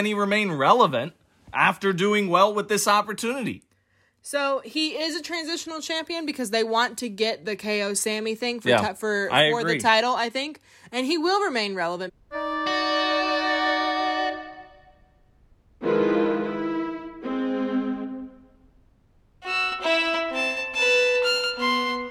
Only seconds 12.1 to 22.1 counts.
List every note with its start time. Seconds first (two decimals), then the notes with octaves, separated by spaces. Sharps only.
12.33 D#4 D5
12.67 F#4
15.83 D#3 F3 G#3 E4 F4 B4
16.43 E4
17.23 G#3 C4
19.43 F#4 E6
19.81 E4 E5
20.30 C4 A5
20.74 B4 A5
21.24 F6
21.57 B3 C6